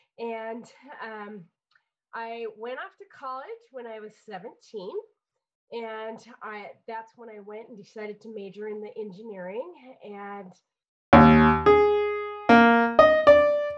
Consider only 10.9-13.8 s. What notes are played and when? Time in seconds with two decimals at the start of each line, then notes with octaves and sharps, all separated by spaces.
11.13 D#2
11.66 G#4
12.49 A#3
12.99 D#5
13.27 D5